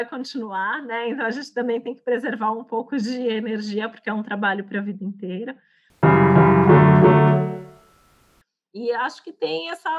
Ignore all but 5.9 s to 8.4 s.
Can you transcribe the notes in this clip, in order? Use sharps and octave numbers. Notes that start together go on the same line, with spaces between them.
F#2 C#3 E3 G3
F#2 C#3 E3 G3
F#2 D3 F#3 A3
D3 F#3 A3